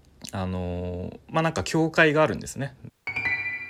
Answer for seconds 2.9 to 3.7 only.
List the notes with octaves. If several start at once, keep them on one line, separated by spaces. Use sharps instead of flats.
C#7
D7
B6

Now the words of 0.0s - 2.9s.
あのまあなんか教会があるんですね。